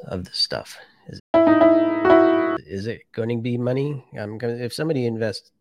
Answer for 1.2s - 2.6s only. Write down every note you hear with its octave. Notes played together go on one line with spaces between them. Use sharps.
E4
D#4
E4
F#4
E4